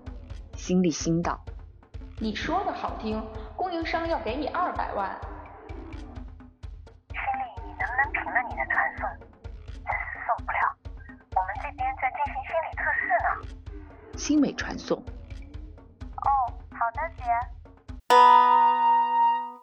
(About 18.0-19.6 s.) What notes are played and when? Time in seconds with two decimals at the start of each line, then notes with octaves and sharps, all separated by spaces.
18.10 B3 A#5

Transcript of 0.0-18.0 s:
心里心道：“你说的好听，供应商要给你二百万。”心里你能不能停了你的传送？真是受不了！我们这边在进行心理测试呢。新美传送。哦，好的，姐。